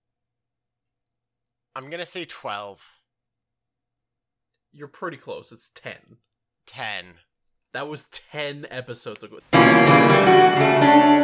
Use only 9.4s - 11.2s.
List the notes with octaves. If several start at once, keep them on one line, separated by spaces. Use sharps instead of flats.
B2 E3 G3 A#3 C#4 F4
C#3 E3 G3 A#3
G3 A3
F#4
C#3 A3
C#4 D4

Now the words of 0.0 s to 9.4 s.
I'm gonna say 12. You're pretty close. It's 10. 10. That was 10 episodes ago.